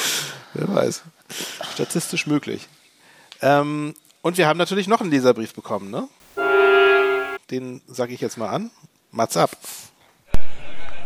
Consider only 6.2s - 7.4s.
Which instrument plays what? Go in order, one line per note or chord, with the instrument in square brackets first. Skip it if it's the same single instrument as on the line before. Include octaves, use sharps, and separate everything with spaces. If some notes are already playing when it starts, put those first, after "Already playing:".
[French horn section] C#3 E4 G#4 [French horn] G4 [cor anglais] F5